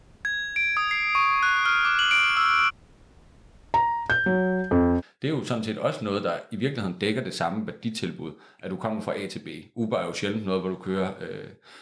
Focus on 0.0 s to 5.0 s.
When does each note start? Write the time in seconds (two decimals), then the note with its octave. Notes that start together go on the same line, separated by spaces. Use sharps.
0.25 G#6
0.56 D7
0.77 D#6
0.91 C7
1.15 C#6
1.43 F#6
1.66 F6
1.85 D6
1.99 F#7
2.11 D7
2.37 E6
3.74 A#5
4.10 G6
4.26 F#3
4.71 F2